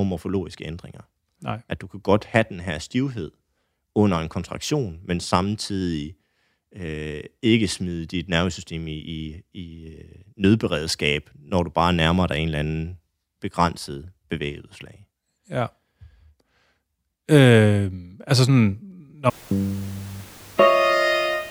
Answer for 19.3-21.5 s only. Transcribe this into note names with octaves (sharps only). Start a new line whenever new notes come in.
G2
F4 C#5 D#5 E5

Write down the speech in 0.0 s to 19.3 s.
morfologiske ændringer. Nej. At du kan godt have den her stivhed under en kontraktion, men samtidig øh, ikke smide dit nervesystem i, i, i øh, nødberedskab, når du bare nærmer dig en eller anden begrænset bevægeudslag. Ja. Øh, altså sådan, når